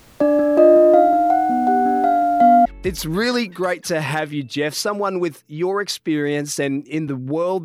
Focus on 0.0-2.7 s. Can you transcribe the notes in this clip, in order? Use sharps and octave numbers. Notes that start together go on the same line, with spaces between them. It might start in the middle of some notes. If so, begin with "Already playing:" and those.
D4 D5
D4
F4 D#5
D4
D#4 F5
D#4
D#4 F#5
B3
G4 F#5
D4
D4 F5
D4
B3 F5